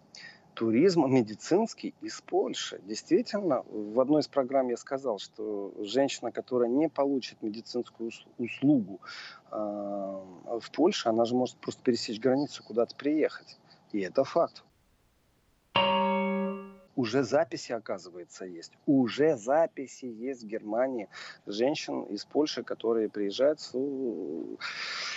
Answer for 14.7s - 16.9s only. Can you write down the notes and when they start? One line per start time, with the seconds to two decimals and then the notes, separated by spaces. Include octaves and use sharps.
15.76 G3 C#5 A#5 C6